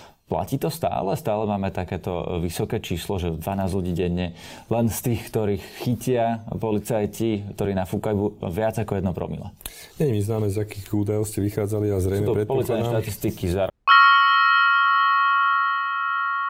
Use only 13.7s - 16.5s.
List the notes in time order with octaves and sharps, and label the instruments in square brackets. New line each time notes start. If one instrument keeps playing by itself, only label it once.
[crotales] C#6 E6 F6 A#6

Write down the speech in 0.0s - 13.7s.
Platí to stále? Stále máme takéto vysoké číslo, že 12 ľudí denne len z tých, ktorých chytia policajti, ktorí nafúkajú viac ako jedno promile. Nie mi známe, z akých údajov ste vychádzali a zrejme Sú to policajné štatistiky za